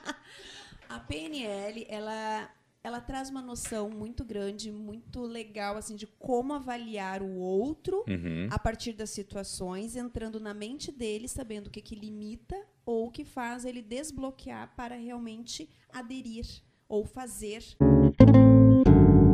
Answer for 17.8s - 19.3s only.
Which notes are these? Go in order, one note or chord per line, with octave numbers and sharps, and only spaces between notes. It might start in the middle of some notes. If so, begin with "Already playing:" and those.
Already playing: D2 C#3
A1 A2 C4
C#4
C4
G#1 F#2 D3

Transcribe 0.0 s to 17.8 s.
A PNL, ela, ela traz uma noção muito grande, muito legal, assim, de como avaliar o outro Uhum. a partir das situações, entrando na mente dele, sabendo o que, que limita ou o que faz ele desbloquear para realmente aderir ou fazer